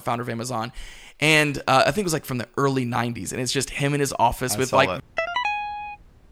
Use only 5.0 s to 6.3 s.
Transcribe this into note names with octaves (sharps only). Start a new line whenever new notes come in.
E5
F5
B5
G#5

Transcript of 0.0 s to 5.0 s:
founder of Amazon. And uh, I think it was like from the early '90s, and it's just him in his office I with like that.